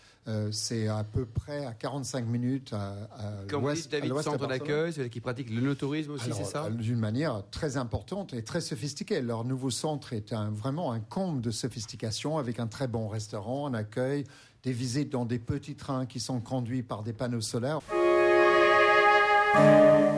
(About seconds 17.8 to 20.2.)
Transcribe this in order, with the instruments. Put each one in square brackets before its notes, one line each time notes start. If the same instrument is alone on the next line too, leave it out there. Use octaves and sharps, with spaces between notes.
[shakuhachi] F4 [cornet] G#4 [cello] C#5 D#5
[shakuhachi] G#5
[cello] D3 G#3 [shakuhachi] D#5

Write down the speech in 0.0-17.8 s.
Euh, c'est à peu près à 45 minutes à, à dites David, centre d'accueil, qui pratique le tourisme aussi, c'est ça euh, D'une manière très importante et très sophistiquée. Leur nouveau centre est un, vraiment un comble de sophistication avec un très bon restaurant, un accueil, des visites dans des petits trains qui sont conduits par des panneaux solaires.